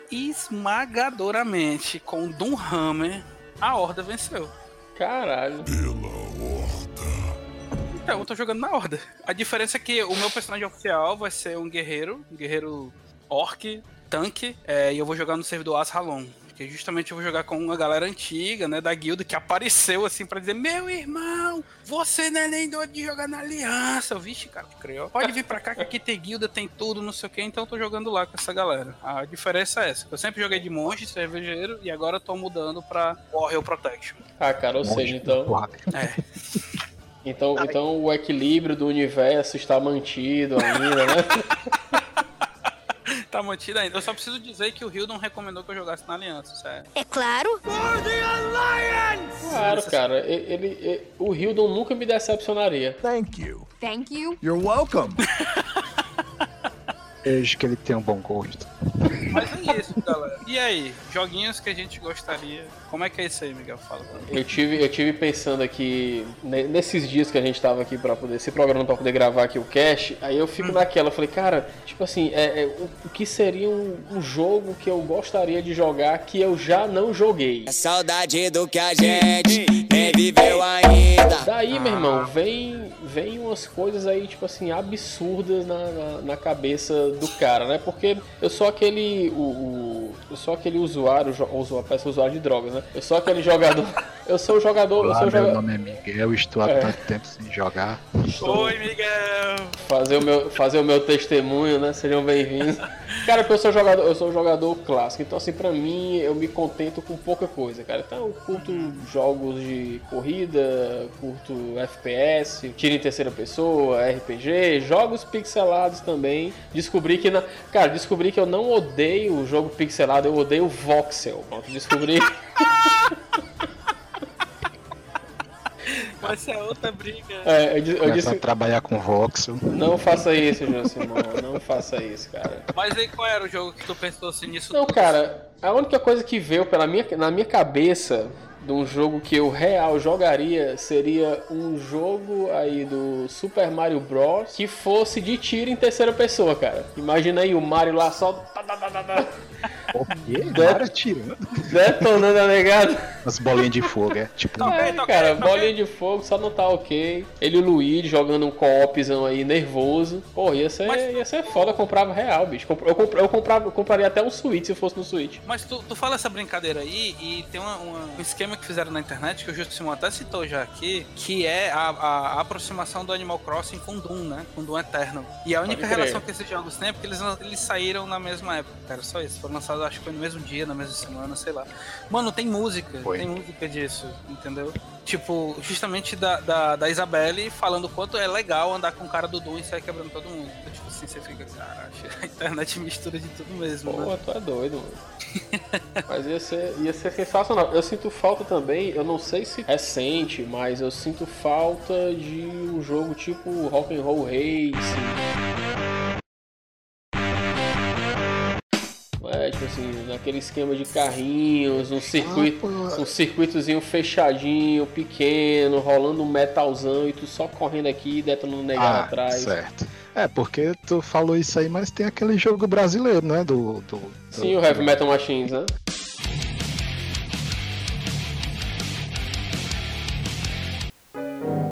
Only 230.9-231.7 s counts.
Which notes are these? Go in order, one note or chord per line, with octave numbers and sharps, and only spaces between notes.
C#3 G#4 B4 D5
G#2 D#3 G3 B3 A#4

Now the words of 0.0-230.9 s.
esmagadoramente, com o Doomhammer, a Horda venceu. Caralho. Então, eu tô jogando na Horda. A diferença é que o meu personagem oficial vai ser um guerreiro, um guerreiro orc, tanque, é, e eu vou jogar no servidor Ashalon. Que justamente eu vou jogar com uma galera antiga, né, da guilda, que apareceu assim pra dizer: Meu irmão, você não é nem doido de jogar na aliança. Vixe, cara, que criou. Pode vir pra cá que aqui tem guilda, tem tudo, não sei o que, então eu tô jogando lá com essa galera. A diferença é essa: eu sempre joguei de monge, cervejeiro, e agora eu tô mudando pra Warrior Protection. Ah, cara, ou seja, então. É. então, então o equilíbrio do universo está mantido ainda, né? Tá mantido ainda. Eu só preciso dizer que o Hildon recomendou que eu jogasse na aliança, sério. É claro. Claro, cara. Ele, ele- o Hildon nunca me decepcionaria. Thank you. Thank you. You're welcome. Vejo que ele tem um bom gosto. Mas é isso, galera. E aí, joguinhos que a gente gostaria. Como é que é isso aí, Miguel? Fala pra mim. Eu tive, eu tive pensando aqui, ne- nesses dias que a gente tava aqui pra poder, se programando pra poder gravar aqui o cast, aí eu fico naquela, eu falei, cara, tipo assim, é, é, o, o que seria um, um jogo que eu gostaria de jogar que eu já não joguei? Saudade do que a gente nem viveu ainda. Daí, meu irmão, vem, vem umas coisas aí, tipo assim, absurdas na, na, na cabeça do cara, né? Porque eu sou aquele. O, o- eu sou aquele usuário, usuário, parece usuário de drogas, né? Eu sou aquele jogador. Eu sou o jogador. Eu Olá, sou o meu jogador. nome é Miguel, estou há É. tanto tempo sem jogar. Oi, Miguel! fazer o meu, fazer o meu testemunho, né? Sejam bem-vindos. Cara, porque eu sou jogador, eu sou um jogador clássico, então assim, pra mim eu me contento com pouca coisa, cara. Então eu curto jogos de corrida, curto FPS, tiro em terceira pessoa, RPG, jogos pixelados também. Descobri que na, cara, descobri que eu não odeio o jogo pixelado, eu odeio voxel. Pronto, descobri. Vai ser outra briga. É, eu, eu disse. trabalhar com voxel. Não faça isso, João Simão. Não faça isso, cara. Mas aí qual era o jogo que tu pensou assim nisso? Não, tudo? cara, a única coisa que veio pela minha, na minha cabeça de um jogo que eu real jogaria seria um jogo aí do Super Mario Bros. que fosse de tiro em terceira pessoa, cara. Imagina aí o Mario lá só tá, tá, tá, O quê? De- Cara tirando detonando a negada. as bolinhas de fogo, é tipo. É, cara, bolinha de fogo só não tá ok. Ele e o Luigi jogando um co-opzão aí nervoso. Pô, ia ser, Mas- ia ser foda, eu comprava real, bicho. Eu, comp- eu, comprava, eu compraria até um Switch se fosse no Switch. Mas tu, tu fala essa brincadeira aí e tem uma- uma- um esquema que fizeram na internet que o Justo Simão até citou já aqui, que é a, a- aproximação do Animal Crossing com Doom, né? Com Doom Eternal. E a única relação que esses jogos têm é porque eles, eles saíram na mesma época, cara. Só isso. Foram lançados, acho que foi no mesmo dia, na mesma semana, sei lá. Mano, tem música. Foi. Tem música disso, entendeu? Tipo, justamente da, da, da Isabelle falando o quanto é legal andar com o cara do Doom e sair quebrando todo mundo. Então, tipo assim, você fica, caralho, a internet mistura de tudo mesmo, né? Pô, tu é doido, mano. Mas ia ser, ia ser sensacional. Eu sinto falta também, eu não sei se é recente, mas eu sinto falta de um jogo tipo Rock and Roll Racing. É, tipo assim, naquele esquema de carrinhos, um circuito, um circuitozinho fechadinho, pequeno, rolando um metalzão e tu só correndo aqui e detonando negado Ah, atrás. certo. É, porque tu falou isso aí, mas tem aquele jogo brasileiro, né? Do. do, do Sim, o Heavy Metal Machines, né?